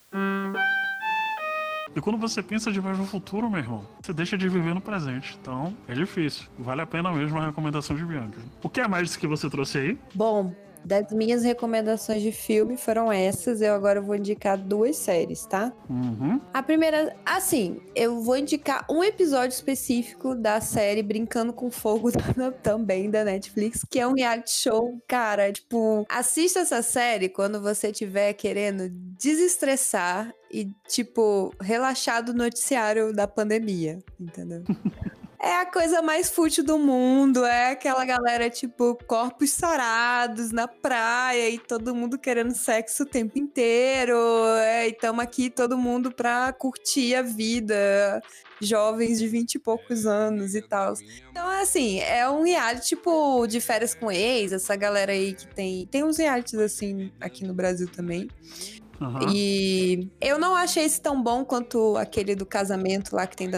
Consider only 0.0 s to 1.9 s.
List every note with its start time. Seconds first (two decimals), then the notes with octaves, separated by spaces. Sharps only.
0.14 G3
0.57 G5
1.02 A5
1.40 D#5